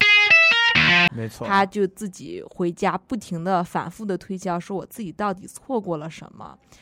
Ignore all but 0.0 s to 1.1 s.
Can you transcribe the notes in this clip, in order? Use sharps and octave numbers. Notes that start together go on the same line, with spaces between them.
G#4
E5
A#4
D#2
F3